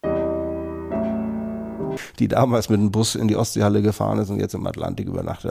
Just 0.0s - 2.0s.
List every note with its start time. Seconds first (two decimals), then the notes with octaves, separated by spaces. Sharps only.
0.04 E2 C3 E3 G3 D#5
0.91 A1 A2 F#3 E5
1.79 C3 D#3 G3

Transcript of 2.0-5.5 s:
die damals mit dem Bus in die Ostseehalle gefahren ist und jetzt im Atlantik übernachtet.